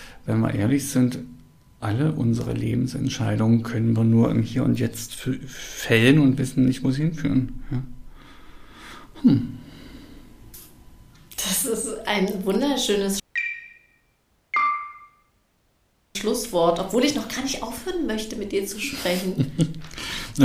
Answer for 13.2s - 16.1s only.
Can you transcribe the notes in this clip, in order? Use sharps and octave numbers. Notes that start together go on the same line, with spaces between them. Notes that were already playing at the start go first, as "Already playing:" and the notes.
A#6 D7
D6 C7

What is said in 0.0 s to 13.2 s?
wenn wir ehrlich sind, alle unsere Lebensentscheidungen können wir nur im Hier und Jetzt fällen und wissen nicht, wo sie hinführen. Ja. Hm. Das ist ein wunderschönes